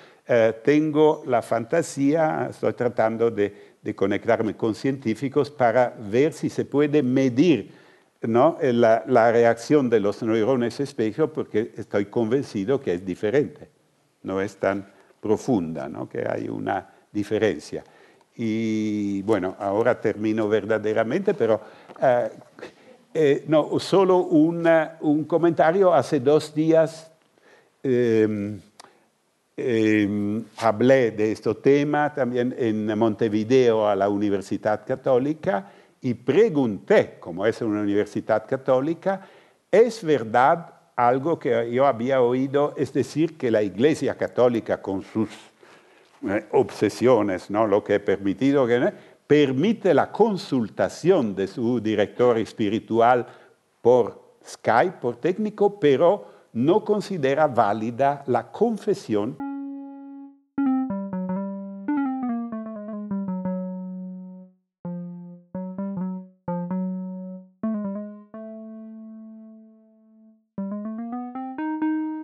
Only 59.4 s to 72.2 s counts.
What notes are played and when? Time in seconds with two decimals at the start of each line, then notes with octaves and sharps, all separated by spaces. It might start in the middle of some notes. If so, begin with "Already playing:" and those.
Already playing: C#4
60.58 C#4
60.66 C4
60.90 G3
61.13 F#3
61.29 F#3
61.36 G3
61.88 D4
61.97 C#4
62.06 C4
62.23 B3
62.29 A#3
62.52 A3
62.66 A3
62.76 G#3
62.88 A3
62.93 G#3
63.11 G3
63.28 F#3
63.45 F#3
64.85 F3
65.55 F#3
65.78 G3
65.97 F3
66.01 F#3
66.48 F3
66.71 F#3
67.63 A3
67.74 G#3
67.84 G3
67.95 G#3
68.34 A3
70.58 G3
70.71 G#3
70.85 A3
70.98 A#3
71.12 B3
71.35 C4
71.58 D#4
71.82 D#4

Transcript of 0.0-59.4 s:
Eh, tengo la fantasía, estoy tratando de de conectarme con científicos para ver si se puede medir ¿no? la, reacción de los neurones espejo, porque estoy convencido que es diferente, no es tan profunda, ¿no? que hay una diferencia. Y bueno, ahora termino verdaderamente, pero eh, eh, no, solo un comentario. Hace dos días eh, eh, hablé de este tema también en Montevideo a la Universidad Católica y pregunté, como es una universidad católica, ¿es verdad algo que yo había oído? Es decir, que la Iglesia Católica con sus eh, obsesiones, ¿no? lo que he permitido, que, permite la consultación de su director espiritual por Skype, por técnico, pero no considera válida la confesión